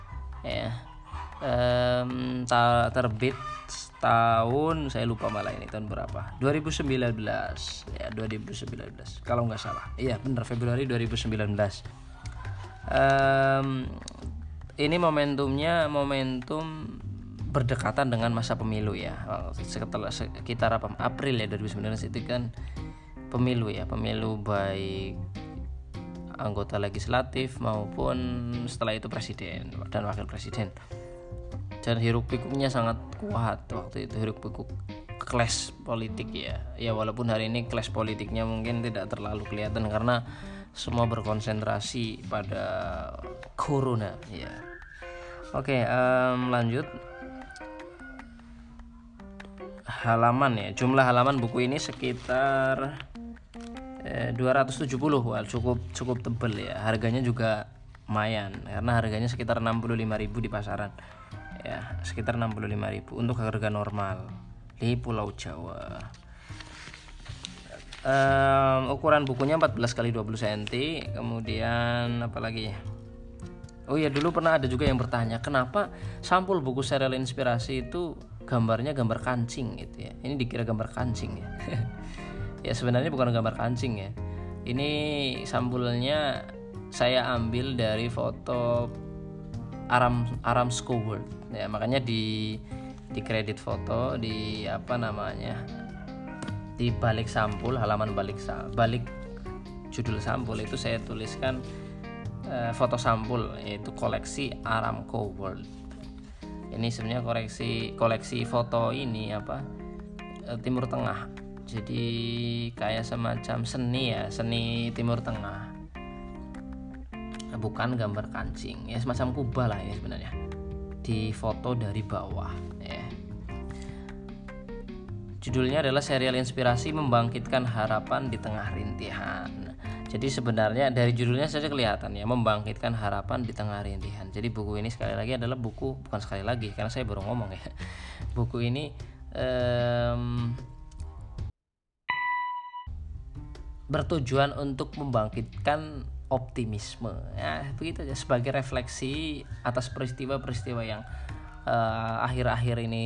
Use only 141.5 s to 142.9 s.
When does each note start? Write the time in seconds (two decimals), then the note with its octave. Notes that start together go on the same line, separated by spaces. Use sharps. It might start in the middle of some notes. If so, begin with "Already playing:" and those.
142.10 B5